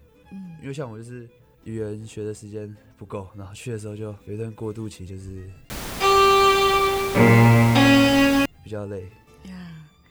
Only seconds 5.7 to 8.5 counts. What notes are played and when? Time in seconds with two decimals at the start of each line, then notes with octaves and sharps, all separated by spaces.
6.00 G4
7.14 A#2
7.75 C#4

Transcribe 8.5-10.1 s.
比较累。呀，